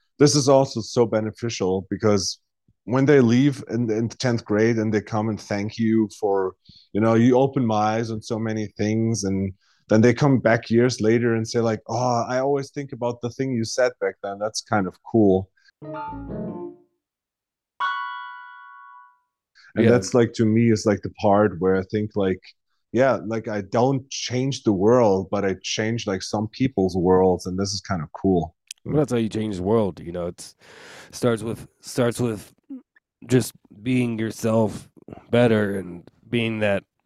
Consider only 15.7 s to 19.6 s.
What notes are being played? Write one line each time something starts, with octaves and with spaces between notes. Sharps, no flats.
D3 D#4 D#5
A5 D6 D#6 F6
A1 C#4
G#2 C3 E3 F#3 G#3 A3
D4 F4
B5 C#6 F6 F#6